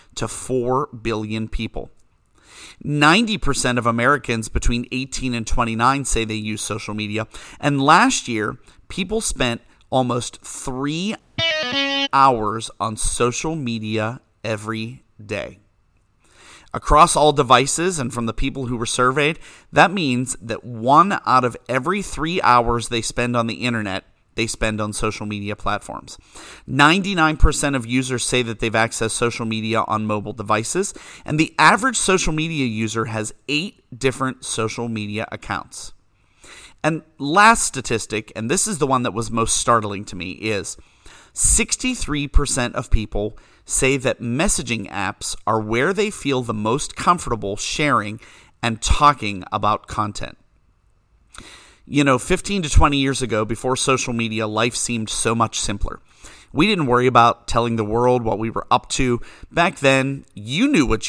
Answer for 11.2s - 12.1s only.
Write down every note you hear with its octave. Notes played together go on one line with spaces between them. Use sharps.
E4
D#4
B3
C#4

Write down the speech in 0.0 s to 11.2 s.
to 4 billion people. 90% of Americans between 18 and 29 say they use social media. And last year, people spent almost three